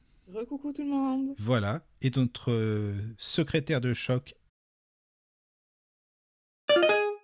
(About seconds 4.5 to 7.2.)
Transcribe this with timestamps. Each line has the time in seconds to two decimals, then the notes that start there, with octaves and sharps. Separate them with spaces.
6.69 D5
6.76 F4
6.83 D#5
6.89 G#4